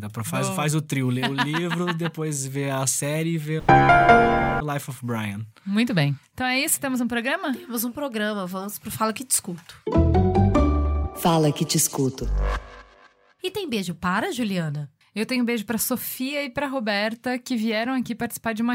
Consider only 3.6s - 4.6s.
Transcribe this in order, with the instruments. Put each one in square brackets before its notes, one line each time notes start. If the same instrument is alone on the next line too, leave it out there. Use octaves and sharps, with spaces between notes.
[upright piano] C#2 G5
F5
A#3 F5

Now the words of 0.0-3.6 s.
Dá pra faz, faz o trio, lê o livro, depois vê a série e vê